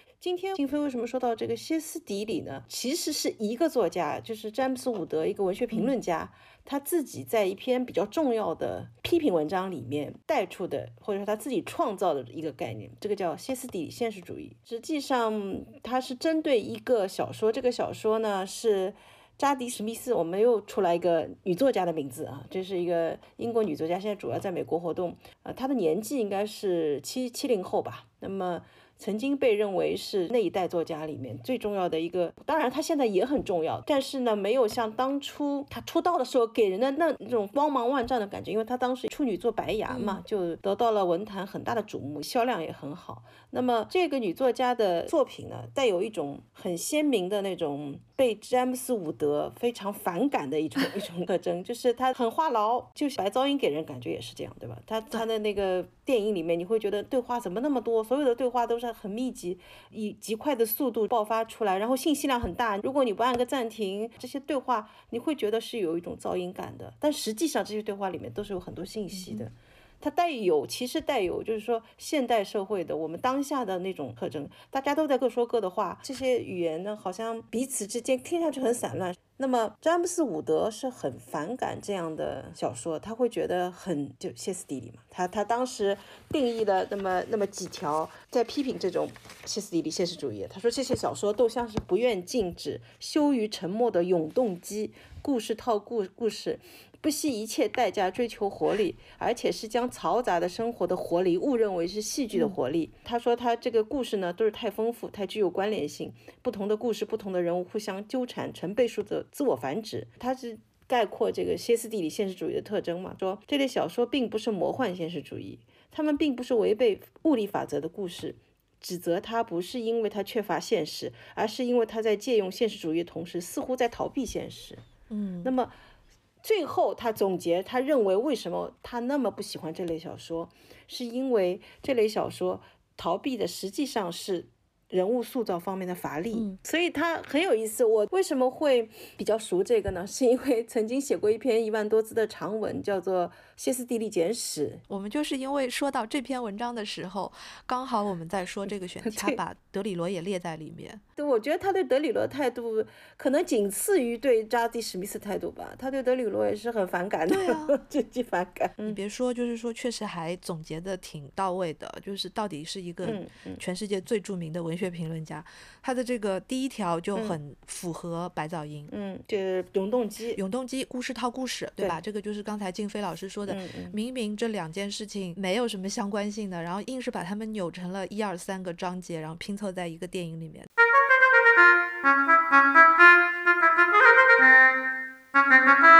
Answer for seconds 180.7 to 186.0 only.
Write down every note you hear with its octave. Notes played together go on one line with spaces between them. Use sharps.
A#4
C#5
C5
C5
A#4
A#4
F4
C#4
E4
C#4
E4
F4
F4
E4
F4
G#4
C5
A#4
C5
A#4
C4
C#4
C4
C#4
E4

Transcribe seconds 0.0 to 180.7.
今天金飞为什么说到这个歇斯底里呢？其实是一个作家，就是詹姆斯伍德，一个文学评论家，他自己在一篇比较重要的批评文章里面带出的，或者说他自己创造的一个概念，这个叫歇斯底里现实主义。实际上，它是针对一个小说，这个小说呢是。扎迪·史密斯，我们又出来一个女作家的名字啊，这是一个英国女作家，现在主要在美国活动。呃，她的年纪应该是七七零后吧。那么。曾经被认为是那一代作家里面最重要的一个，当然他现在也很重要，但是呢，没有像当初他出道的时候给人的那那种光芒万丈的感觉，因为他当时处女作《白牙》嘛，就得到了文坛很大的瞩目，销量也很好。那么这个女作家的作品呢，带有一种很鲜明的那种被詹姆斯·伍德非常反感的一种一种特征，就是她很话痨，就是白噪音给人感觉也是这样，对吧？她她的那个电影里面，你会觉得对话怎么那么多，所有的对话都是。很密集，以极快的速度爆发出来，然后信息量很大。如果你不按个暂停，这些对话你会觉得是有一种噪音感的。但实际上，这些对话里面都是有很多信息的。它带有其实带有就是说现代社会的我们当下的那种特征，大家都在各说各的话，这些语言呢好像彼此之间听上去很散乱。那么詹姆斯·伍德是很反感这样的小说，他会觉得很就歇斯底里嘛。他他当时定义了那么那么几条，在批评这种歇斯底里现实主义。他说这些小说都像是不愿静止、羞于沉默的永动机，故事套故故事。不惜一切代价追求活力，而且是将嘈杂的生活的活力误认为是戏剧的活力。他说他这个故事呢都是太丰富，太具有关联性，不同的故事，不同的人物互相纠缠，成倍数的自我繁殖。他是概括这个歇斯底里现实主义的特征嘛？说这类小说并不是魔幻现实主义，他们并不是违背物理法则的故事。指责他不是因为他缺乏现实，而是因为他在借用现实主义的同时，似乎在逃避现实。嗯，那么。最后，他总结，他认为为什么他那么不喜欢这类小说，是因为这类小说逃避的实际上是。人物塑造方面的乏力，所以他很有意思。我为什么会比较熟这个呢？是因为曾经写过一篇一万多字的长文，叫做《歇斯底里简史》。我们就是因为说到这篇文章的时候，刚好我们在说这个选题，他把德里罗也列在里面。对，我觉得他对德里罗态度可能仅次于对扎迪史密斯态度吧。他对德里罗也是很反感的，极其反感。你别说，就是说确实还总结的挺到位的，就是到底是一个全世界最著名的文学。评论家，他的这个第一条就很符合白噪音，嗯，就是永动机，永动机，故事套故事，对吧？这个就是刚才静飞老师说的，明明这两件事情没有什么相关性的，然后硬是把它们扭成了一二三个章节，然后拼凑在一个电影里面。